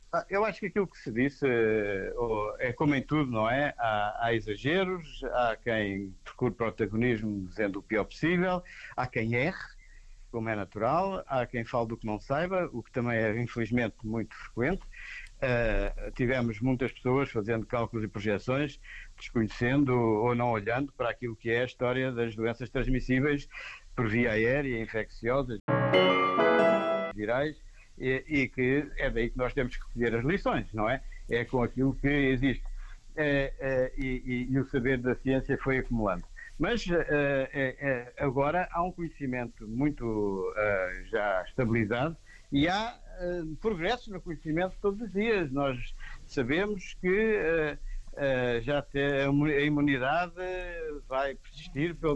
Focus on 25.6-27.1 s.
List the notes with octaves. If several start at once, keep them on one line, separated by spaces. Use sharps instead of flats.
B1 C#4
F#3 C#4 A#4 C7 F#7
D6
A#3 E4 G#4 B4
G3 E5
E5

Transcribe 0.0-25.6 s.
Ah, eu acho que aquilo que se disse eh, é como em tudo, não é? Há, há, exageros, há quem procure protagonismo dizendo o pior possível, há quem erre, como é natural, há quem fale do que não saiba, o que também é infelizmente muito frequente. Uh, tivemos muitas pessoas fazendo cálculos e projeções, desconhecendo ou não olhando para aquilo que é a história das doenças transmissíveis por via aérea, infecciosas,